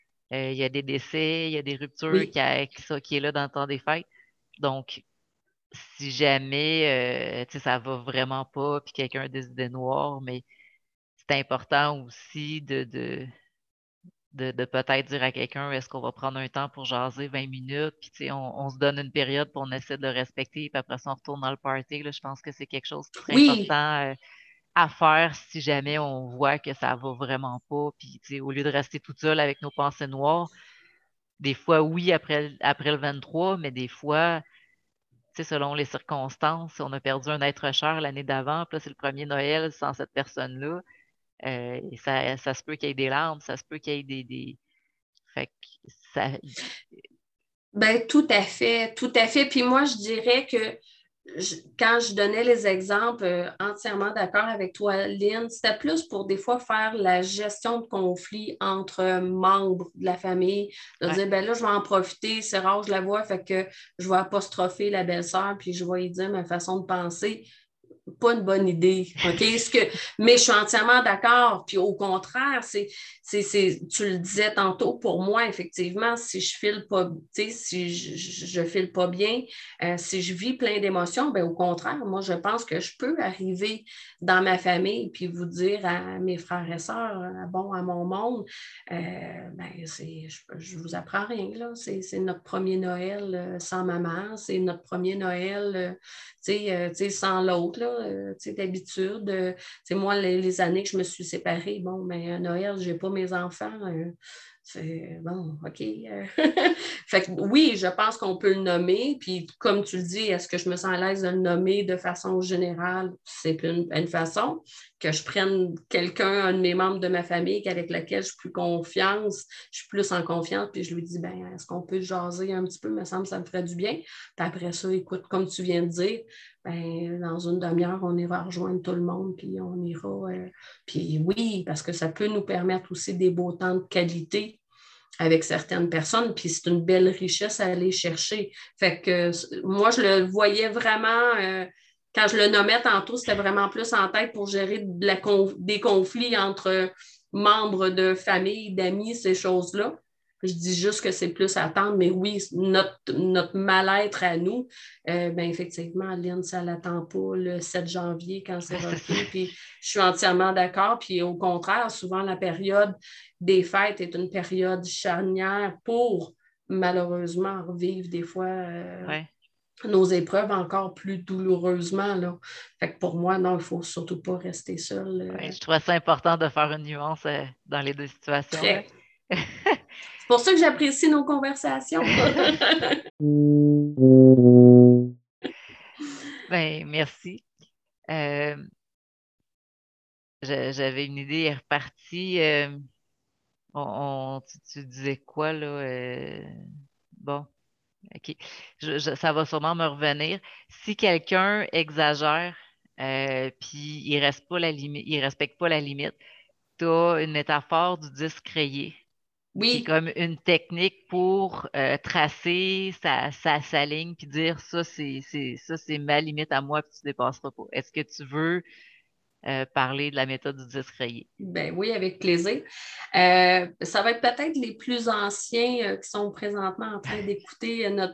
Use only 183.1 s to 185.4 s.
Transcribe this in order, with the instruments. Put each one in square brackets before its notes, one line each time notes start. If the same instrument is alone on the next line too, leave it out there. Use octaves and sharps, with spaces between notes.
[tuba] D3
C3
B2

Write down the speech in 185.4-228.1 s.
ben, merci. Euh, j'avais une idée repartie. Euh, on, tu, disais quoi, là? Euh, bon, OK. ça va sûrement me revenir. Si quelqu'un exagère, puis il il respecte pas la limite, tu as une métaphore du disque rayé. Oui. C'est comme une technique pour euh, tracer sa, sa, ligne puis dire ça, c'est ça, c'est ma limite à moi, puis tu dépasseras pas. Est-ce que tu veux euh, parler de la méthode du disque rayé? Ben oui, avec plaisir. Euh, ça va être peut-être les plus anciens qui sont présentement en train d'écouter notre